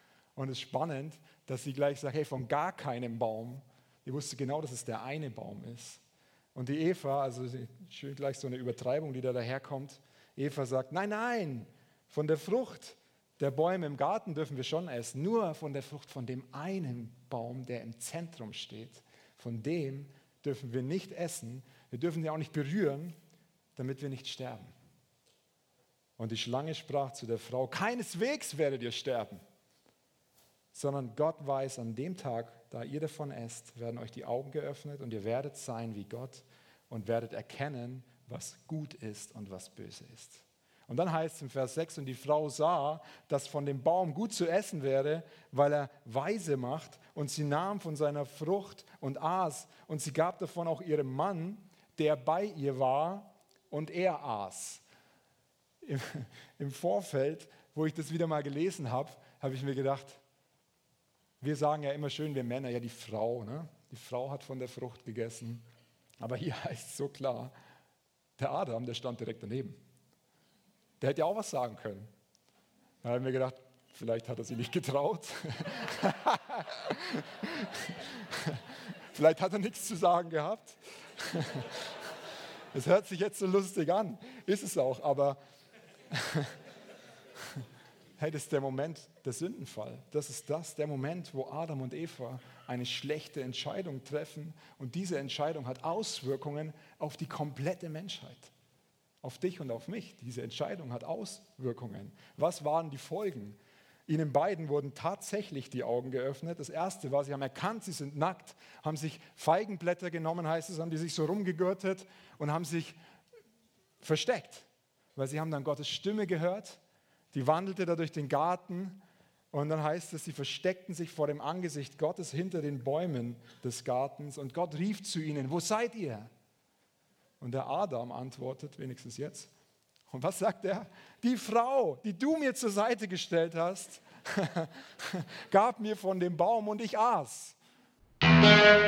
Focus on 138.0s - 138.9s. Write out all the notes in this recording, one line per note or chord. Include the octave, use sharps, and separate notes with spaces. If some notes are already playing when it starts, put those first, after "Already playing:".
E2
G#3